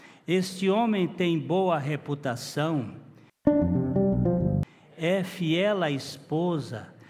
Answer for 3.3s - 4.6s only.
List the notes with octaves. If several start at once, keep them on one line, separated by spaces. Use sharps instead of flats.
D4
F2
C3
G3
B1
F3
G1